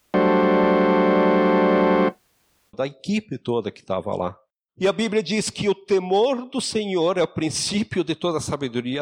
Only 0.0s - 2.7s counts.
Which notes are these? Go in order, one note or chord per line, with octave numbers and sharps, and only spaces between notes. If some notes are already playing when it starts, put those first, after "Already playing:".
F#3 G3 A3 D4 F#4 C5